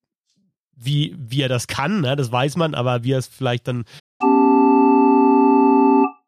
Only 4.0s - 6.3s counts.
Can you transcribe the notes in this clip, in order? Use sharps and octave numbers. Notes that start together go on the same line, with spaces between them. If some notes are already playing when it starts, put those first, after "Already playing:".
B3 C#4 G4 A5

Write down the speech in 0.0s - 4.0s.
wie, wie er das kann, ne, das weiß man, aber wie er es vielleicht dann